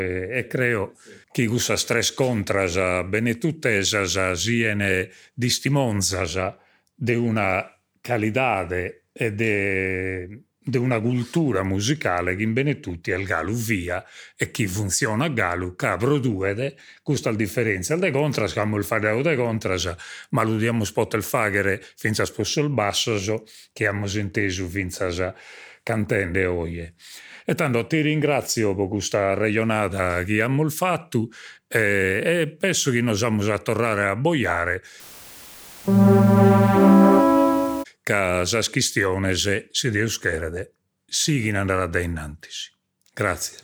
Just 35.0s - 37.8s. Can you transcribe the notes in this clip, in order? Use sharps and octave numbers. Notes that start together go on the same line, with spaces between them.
A2 G3
C#4 E4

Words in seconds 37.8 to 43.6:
che la questione se si deve scherede, si andrà da innanzi. Grazie.